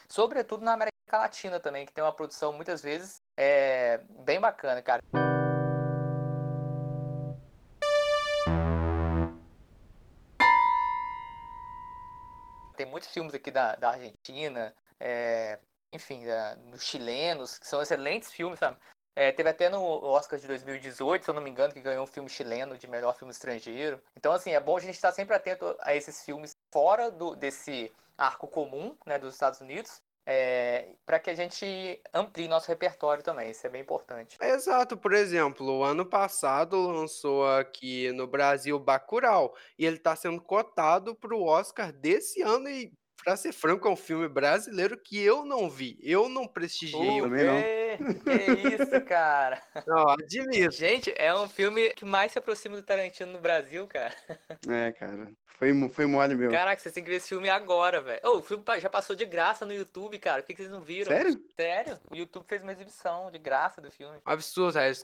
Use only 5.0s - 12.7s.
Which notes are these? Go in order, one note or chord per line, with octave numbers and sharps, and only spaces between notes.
C3 D#3 B4 D5 F#5 G6
D5
E2
A#5 B5 A6 C7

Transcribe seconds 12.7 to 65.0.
Tem muitos filmes aqui da, da Argentina, é, enfim, da, dos chilenos, que são excelentes filmes, sabe? É, teve até no Oscar de 2018, se eu não me engano, que ganhou um filme chileno de melhor filme estrangeiro. Então, assim, é bom a gente estar sempre atento a esses filmes fora do, desse arco comum né, dos Estados Unidos, é, para que a gente amplie nosso repertório também, isso é bem importante. Exato, por exemplo, o ano passado lançou aqui no Brasil Bacurau, e ele está sendo cotado para o Oscar desse ano, e Pra ser franco, é um filme brasileiro que eu não vi. Eu não prestigiei. Também não. Que isso, cara. Não, admito. Gente, é um filme que mais se aproxima do Tarantino no Brasil, cara. É, cara. Foi, foi mole meu. Caraca, vocês têm que ver esse filme agora, velho. Oh, o filme já passou de graça no YouTube, cara. Por que, que vocês não viram? Sério? Sério. O YouTube fez uma exibição de graça do filme. Absurdo, Regis.